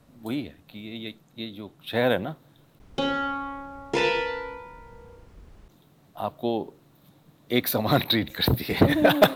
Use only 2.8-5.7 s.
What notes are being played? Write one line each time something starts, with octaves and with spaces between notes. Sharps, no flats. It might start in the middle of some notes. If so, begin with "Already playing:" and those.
C#4
A#4 B4 A5 B5